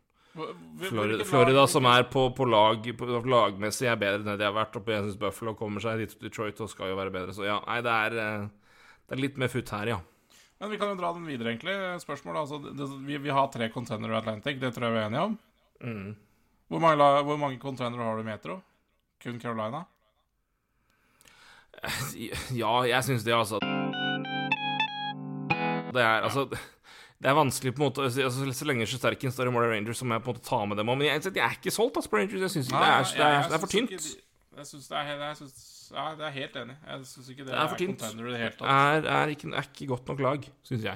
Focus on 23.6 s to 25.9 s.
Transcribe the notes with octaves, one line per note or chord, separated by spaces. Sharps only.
D3 G3 C4 F5
F#5
G5
A5
G#5
A5
G#5
E3 G#3 B3 G#5